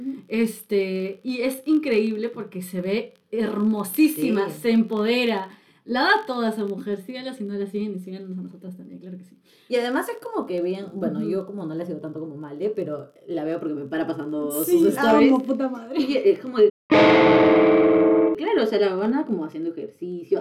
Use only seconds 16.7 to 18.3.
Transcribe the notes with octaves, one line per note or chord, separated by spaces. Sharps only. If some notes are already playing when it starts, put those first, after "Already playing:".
D#4 E4 A4 C5 D#5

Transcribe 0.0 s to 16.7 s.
Este, y es increíble porque se ve hermosísima, Sí. se empodera. La da toda esa mujer. Síganla si no la siguen y síganos a nosotras también, claro que sí. Y además es como que bien, bueno, yo como no la sigo tanto como Male, pero la veo porque me para pasando Sí, sus stories. amo, puta madre. Y es como que,